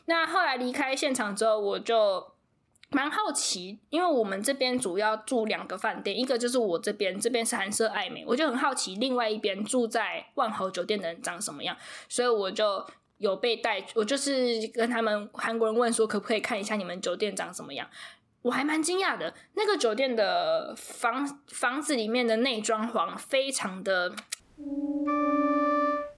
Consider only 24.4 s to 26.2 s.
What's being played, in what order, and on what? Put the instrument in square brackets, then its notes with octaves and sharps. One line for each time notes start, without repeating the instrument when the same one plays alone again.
[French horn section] C#4 D4
[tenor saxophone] D5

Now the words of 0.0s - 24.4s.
那后来离开现场之后，我就蛮好奇，因为我们这边主要住两个饭店，一个就是我这边，这边是韩舍艾美，我就很好奇，另外一边住在万豪酒店的人长什么样，所以我就有被带，我就是跟他们韩国人问说，可不可以看一下你们酒店长什么样？我还蛮惊讶的，那个酒店的房房子里面的内装潢非常的